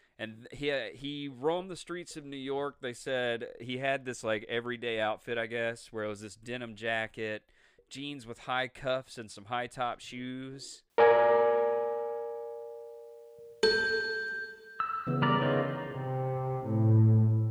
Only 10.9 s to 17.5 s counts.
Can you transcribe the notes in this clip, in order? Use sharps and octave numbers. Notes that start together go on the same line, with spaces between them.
A#4 D5 G#5
A4 G6
E6
C#3 E3 B3
G3 A#4 D5
D#3 D#4 F4 G#4 C#5
C3
A2